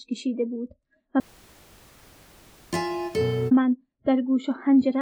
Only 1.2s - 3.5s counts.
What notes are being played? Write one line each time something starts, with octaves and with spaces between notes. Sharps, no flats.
F4 E5 G#5
F#2 B2 A4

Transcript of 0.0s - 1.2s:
کشیده بود و